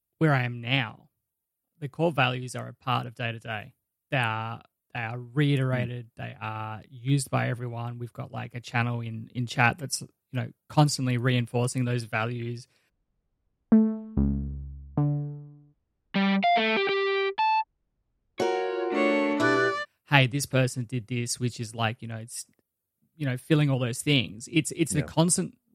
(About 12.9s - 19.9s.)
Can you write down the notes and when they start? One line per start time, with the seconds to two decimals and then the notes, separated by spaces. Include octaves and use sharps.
13.72 A3
14.17 C#2
14.97 D3
16.15 G3
16.44 F5
16.56 A3
16.77 G4
16.89 G4
17.39 A5
18.40 F4 F#4 A#4 C#5
18.92 A3 D4 C#5
19.40 B2 E4 G4 D5 F#6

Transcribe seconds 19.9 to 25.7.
Hey, this person did this, which is like you know it's you know filling all those things. It's it's Yeah. a constant